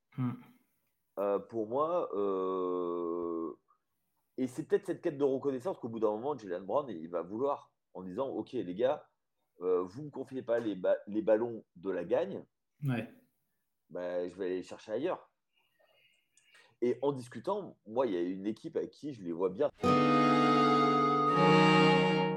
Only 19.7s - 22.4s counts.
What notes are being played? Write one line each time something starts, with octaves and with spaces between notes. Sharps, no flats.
D3 A3 B3 D#4 G#4 F5 F#5 D#6
D#3 F#3 C#4 D#4 A#4